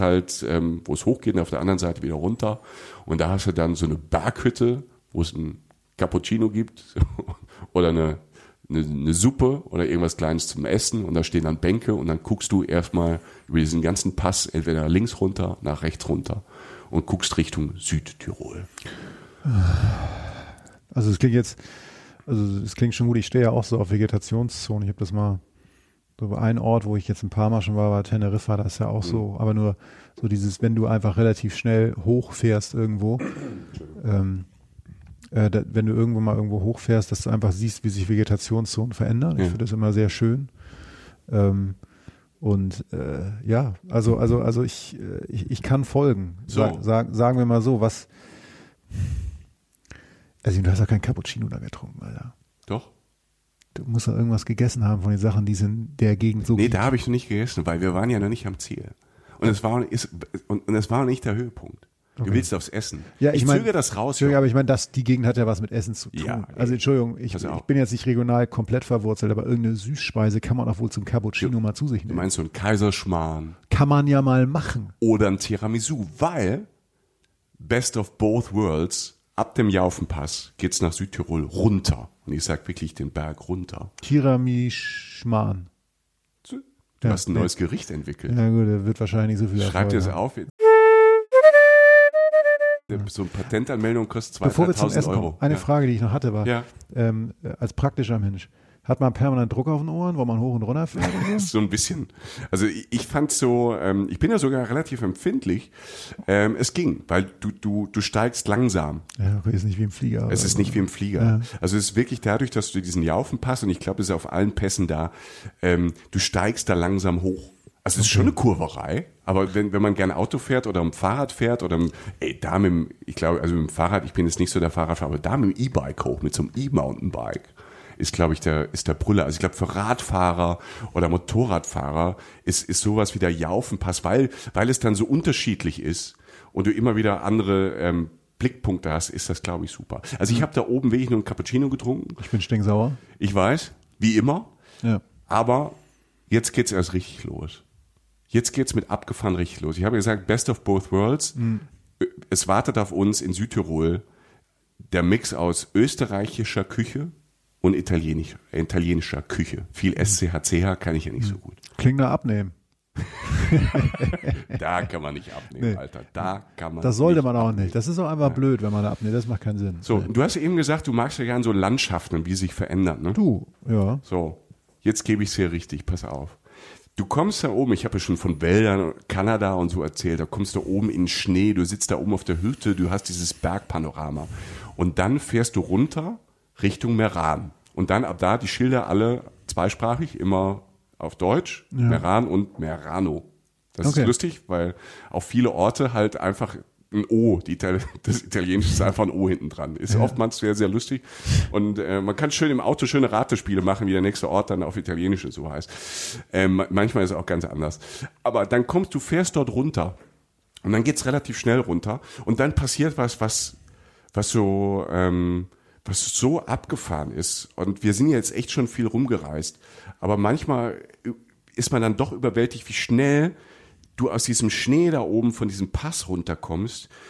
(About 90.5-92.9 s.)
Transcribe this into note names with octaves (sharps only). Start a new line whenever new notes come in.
A4
C5
D#5
D5
D#5
D#5
D5
D5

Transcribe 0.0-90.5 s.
halt, ähm, wo es hochgeht und auf der anderen Seite wieder runter. Und da hast du dann so eine Berghütte, wo es ein Cappuccino gibt oder eine eine, eine Suppe oder irgendwas Kleines zum Essen und da stehen dann Bänke und dann guckst du erstmal über diesen ganzen Pass entweder links runter, nach rechts runter und guckst Richtung Südtirol. Also es klingt jetzt, also es klingt schon gut, ich stehe ja auch so auf Vegetationszone. Ich habe das mal So ein Ort, wo ich jetzt ein paar Mal schon war, war Teneriffa, das ist ja auch so, aber nur so dieses, wenn du einfach relativ schnell hochfährst irgendwo, ähm, äh, da, wenn du irgendwo mal irgendwo hochfährst, dass du einfach siehst, wie sich Vegetationszonen verändern. Ich Ja. finde das immer sehr schön. Ähm, und äh, ja, also, also, also ich, äh, ich, ich kann folgen. So. Sag, sag, sagen wir mal so, was. Also du hast ja kein Cappuccino da getrunken, Alter. Doch. Du musst doch irgendwas gegessen haben von den Sachen, die es in der Gegend so Nee, gibt. da habe ich noch nicht gegessen, weil wir waren ja noch nicht am Ziel. Und es war, ist, und, und es war nicht der Höhepunkt. Du Okay. willst aufs Essen. Ja, ich ich mein- zögere das raus. Entschuldigung, aber ich meine, das, die Gegend hat ja was mit Essen zu tun. Ja, also. Entschuldigung, ich, ich bin jetzt nicht regional komplett verwurzelt, aber irgendeine Süßspeise kann man auch wohl zum Cappuccino mal zu sich Du nehmen. meinst so ein Kaiserschmarrn Kann man ja mal machen. oder ein Tiramisu, weil Best of Both Worlds, ab dem Jaufenpass geht's nach Südtirol runter. Und ich sag wirklich den Berg runter. Tiramischman. Du Ja, hast ein neues Gericht entwickelt. Ja gut, der wird wahrscheinlich nicht so viel Schreib dir das auf,